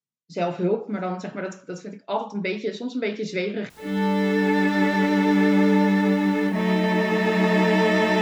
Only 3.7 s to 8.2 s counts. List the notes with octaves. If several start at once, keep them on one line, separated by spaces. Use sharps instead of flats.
G3 D4 A4
F#3 A3 D#4 A4